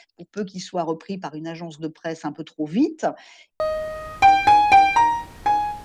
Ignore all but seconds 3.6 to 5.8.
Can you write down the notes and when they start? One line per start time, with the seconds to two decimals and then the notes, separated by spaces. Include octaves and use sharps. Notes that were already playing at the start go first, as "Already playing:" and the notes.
Already playing: D#5
4.22 G5
4.47 G#5
4.72 G5
4.96 A#5
5.46 G#5